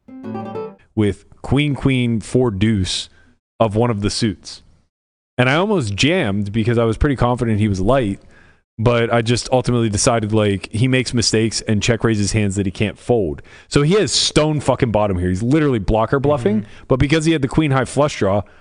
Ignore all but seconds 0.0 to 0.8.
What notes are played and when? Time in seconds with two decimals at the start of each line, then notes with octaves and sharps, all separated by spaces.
0.08 C4
0.23 A2 F#4
0.34 G4
0.40 G3
0.45 G4
0.55 E3 A4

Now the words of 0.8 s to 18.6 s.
with queen, queen, four deuce of one of the suits. And I almost jammed because I was pretty confident he was light, but I just ultimately decided like he makes mistakes and check raises hands that he can't fold. So he has stone fucking bottom here. He's literally blocker bluffing, mm-hmm. but because he had the queen high flush draw,